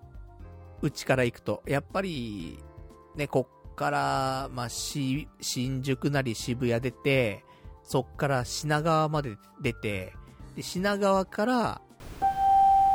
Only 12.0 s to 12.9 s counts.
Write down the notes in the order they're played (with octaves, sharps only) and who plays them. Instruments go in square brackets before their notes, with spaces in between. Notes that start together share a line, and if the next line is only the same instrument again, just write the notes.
[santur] G5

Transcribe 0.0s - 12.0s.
うちから行くと。やっぱり、ね、こっから、まあ、し、新宿なり渋谷出て、そっから品川まで出て、で、品川から